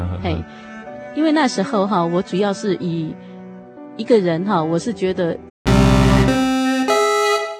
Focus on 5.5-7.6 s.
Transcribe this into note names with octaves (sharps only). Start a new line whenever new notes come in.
A#1 C3 G3
C4
G#4 E5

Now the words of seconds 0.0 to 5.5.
嘿，因为那时候哈，我主要是以一个人哈，我是觉得。